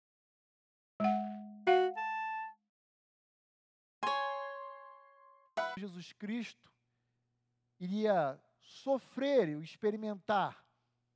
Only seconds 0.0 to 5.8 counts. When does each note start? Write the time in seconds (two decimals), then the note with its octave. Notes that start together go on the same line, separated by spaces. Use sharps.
1.00 G#3 F#5
1.67 F#4 F5 F#5
1.97 A5
4.03 C#5 G#5 C6
5.57 B4 E5 F#5 B5